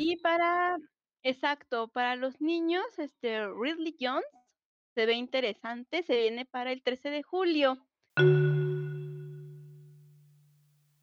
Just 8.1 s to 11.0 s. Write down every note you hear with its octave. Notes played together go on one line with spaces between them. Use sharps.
D3 F#4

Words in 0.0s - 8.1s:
Y para, exacto, para los niños, este Ridley Jones se ve interesante, se viene para el 13 de julio.